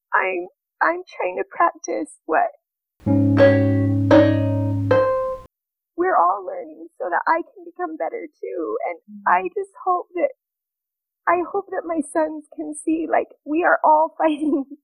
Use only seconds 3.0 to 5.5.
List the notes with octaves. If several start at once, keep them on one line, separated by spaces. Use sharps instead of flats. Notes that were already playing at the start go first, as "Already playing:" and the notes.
G#2 C#4
F#4 G4 C#5
D#4 C#5 D5
C5